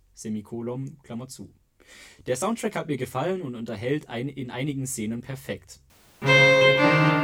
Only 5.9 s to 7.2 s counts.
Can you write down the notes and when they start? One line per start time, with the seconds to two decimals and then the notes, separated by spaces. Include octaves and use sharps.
6.22 C#3 C5
6.78 D#3 D4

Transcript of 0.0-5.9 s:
Semikolon, Klammer zu. Der Soundtrack hat mir gefallen und unterhält ein, in einigen Szenen perfekt.